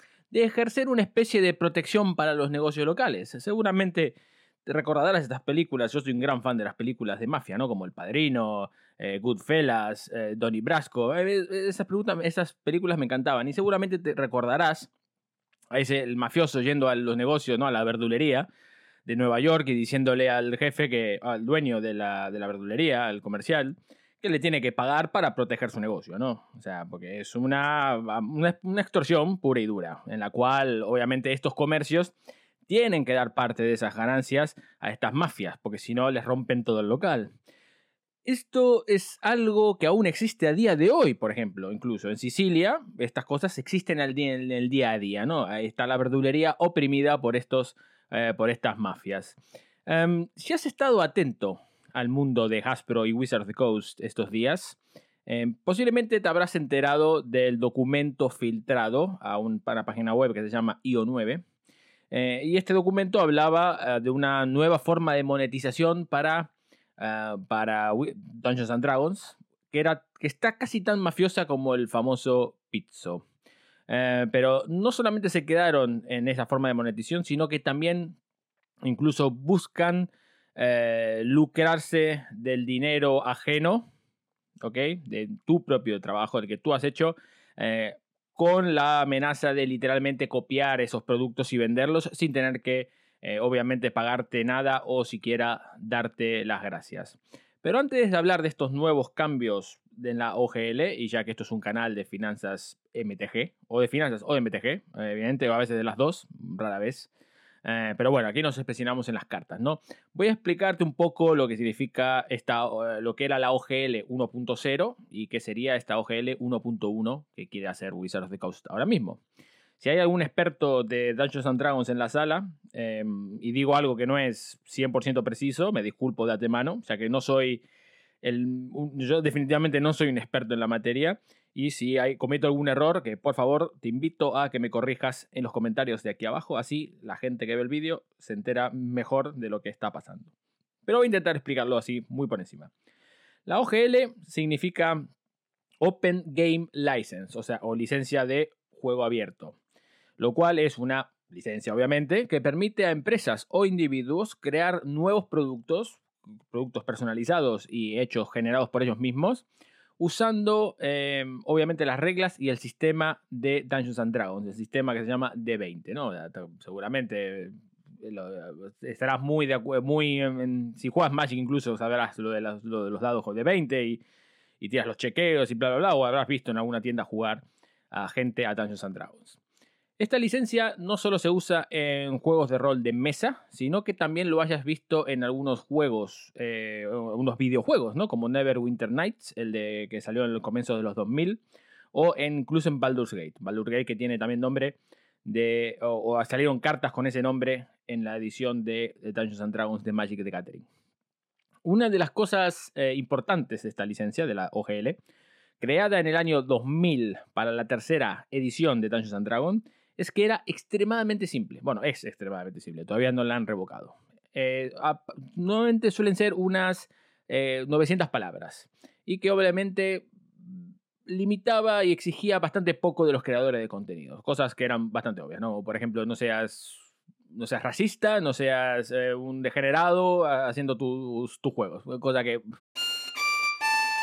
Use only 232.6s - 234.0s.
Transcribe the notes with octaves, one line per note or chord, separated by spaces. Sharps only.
F6
D6
A5